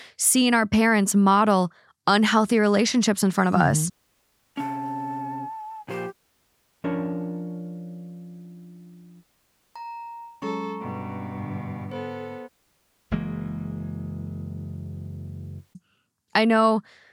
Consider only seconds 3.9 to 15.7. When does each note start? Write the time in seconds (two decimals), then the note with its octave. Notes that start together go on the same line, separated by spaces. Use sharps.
4.57 C3 C#4 A5
5.88 A#2 F3 G4 C5
6.84 F3 C#4 D4 A#4 C#5
9.76 A#5
10.42 F#3 G#3 C#4 A4 A#5 C#6
10.80 G2 B2
11.40 G#2 D3
11.91 B3 A4 C5
13.11 F#1 E3 G#3 A#3